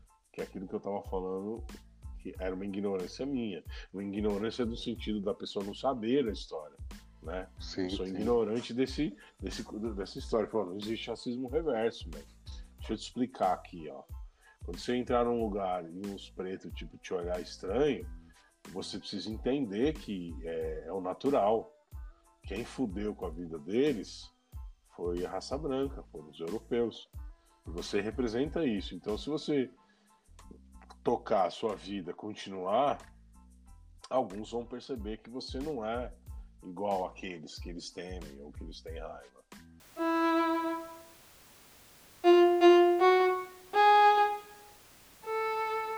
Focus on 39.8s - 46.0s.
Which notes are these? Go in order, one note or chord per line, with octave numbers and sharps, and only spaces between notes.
E4
F4
F4
F#4
G#4
A4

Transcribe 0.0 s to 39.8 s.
que aquilo que eu estava falando que era uma ignorância minha, uma ignorância no sentido da pessoa não saber a história, né? Sim, sou sim. ignorante desse, desse, dessa história. Falando, não existe racismo reverso, velho. Deixa eu te explicar aqui, ó. Quando você entrar num lugar e uns pretos, tipo, te olhar estranho, você precisa entender que é, é o natural. Quem fudeu com a vida deles foi a raça branca, foram os europeus. E você representa isso. Então, se você tocar a sua vida, continuar, alguns vão perceber que você não é igual àqueles que eles temem ou que eles têm raiva.